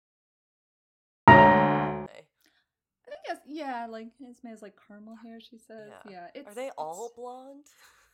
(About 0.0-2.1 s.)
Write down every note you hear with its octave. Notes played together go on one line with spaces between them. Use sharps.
D2 G#3 C#5 A#5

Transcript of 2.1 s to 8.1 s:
I think yes, yeah, like Esme has like caramel hair. She says, Yeah. yeah. it's, Are they all blonde?